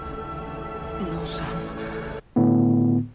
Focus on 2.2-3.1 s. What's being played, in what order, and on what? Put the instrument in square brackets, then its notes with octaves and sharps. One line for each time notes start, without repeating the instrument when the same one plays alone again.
[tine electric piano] A2 D3 B3